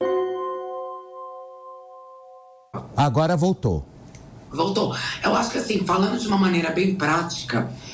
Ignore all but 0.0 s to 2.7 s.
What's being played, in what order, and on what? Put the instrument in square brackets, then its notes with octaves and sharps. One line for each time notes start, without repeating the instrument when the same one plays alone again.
[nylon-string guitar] F#4 [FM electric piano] C5 F#5 C6